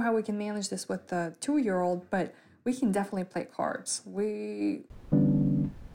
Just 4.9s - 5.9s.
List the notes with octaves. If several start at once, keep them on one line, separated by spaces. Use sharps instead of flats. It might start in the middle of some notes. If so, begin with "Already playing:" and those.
D3 E3 G3 B3 C#4 D4